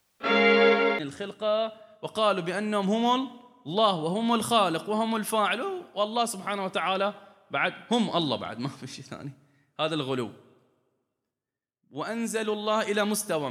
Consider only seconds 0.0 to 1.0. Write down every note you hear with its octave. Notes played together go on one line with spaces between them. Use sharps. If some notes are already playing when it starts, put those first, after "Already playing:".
G#3 C#4 A#4 F5